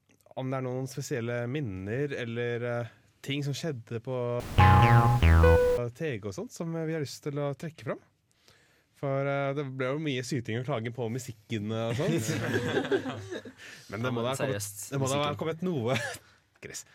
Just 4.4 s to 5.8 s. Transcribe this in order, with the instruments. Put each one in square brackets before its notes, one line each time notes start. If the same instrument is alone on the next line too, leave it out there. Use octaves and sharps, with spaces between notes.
[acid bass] F#2 [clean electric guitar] B2 G#5 C6
[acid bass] A#2
E2
[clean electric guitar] B4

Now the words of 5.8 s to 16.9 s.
TG og sånt, som vi har lyst til å trekke fram. For eh, det ble jo mye syting og klaging på musikken og sånt. Men det må da ha kommet, det må da ha kommet noe Chris.